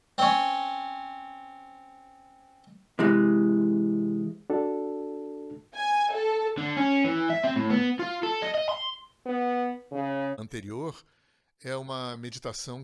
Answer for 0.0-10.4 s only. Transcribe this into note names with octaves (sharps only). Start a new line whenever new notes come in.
C4 C#4
C3 E3 G#3
D4 F#4 A4
G#5
A4
D3
C#4
E3
E5
C4
A2
B3
F4
A4
D#5
D#5
C6
B3
C#3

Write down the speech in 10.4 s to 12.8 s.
anterior, é uma meditação